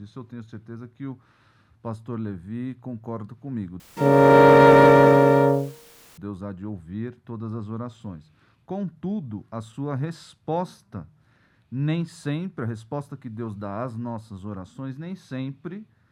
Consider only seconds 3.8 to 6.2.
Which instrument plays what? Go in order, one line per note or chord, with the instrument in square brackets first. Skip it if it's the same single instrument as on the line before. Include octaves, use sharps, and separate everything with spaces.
[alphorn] C#3 [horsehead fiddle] A#4 D5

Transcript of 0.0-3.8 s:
Isso eu tenho certeza que o pastor Levi concorda comigo.